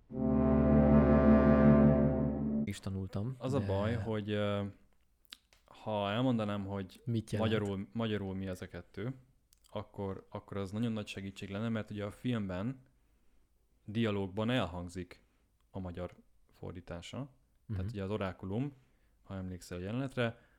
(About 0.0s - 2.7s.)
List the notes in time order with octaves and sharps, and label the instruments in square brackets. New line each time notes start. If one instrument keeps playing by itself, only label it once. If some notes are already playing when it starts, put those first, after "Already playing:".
[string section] D2 [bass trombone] C3